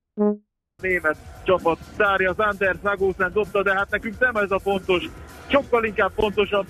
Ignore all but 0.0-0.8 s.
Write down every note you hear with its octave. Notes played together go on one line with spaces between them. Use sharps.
G#3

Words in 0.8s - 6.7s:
német csapat Dária Anders Nagószen dobta, de hát nekünk nem ez a fontos, sokkal inkább fontosabb